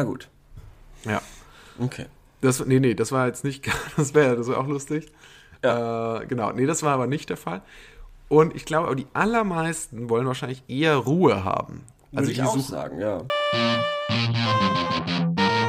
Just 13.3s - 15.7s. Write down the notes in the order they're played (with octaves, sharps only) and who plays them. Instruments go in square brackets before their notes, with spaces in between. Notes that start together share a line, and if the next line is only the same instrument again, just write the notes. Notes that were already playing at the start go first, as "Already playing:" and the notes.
Already playing: [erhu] D5
[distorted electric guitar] A#2
A2
A#2
A#2
[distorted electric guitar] A2 [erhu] C5
[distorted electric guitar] G2
F2
E2
F2
[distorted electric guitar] G2 [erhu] A#4
[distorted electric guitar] A2